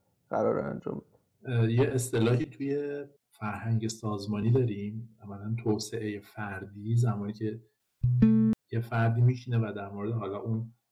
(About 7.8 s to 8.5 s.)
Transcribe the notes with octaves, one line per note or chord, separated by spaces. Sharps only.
B2
A3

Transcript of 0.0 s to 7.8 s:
قرار انجام یه اصطلاحی توی فرهنگ سازمانی داریم عملا توسعه فردی زمانی که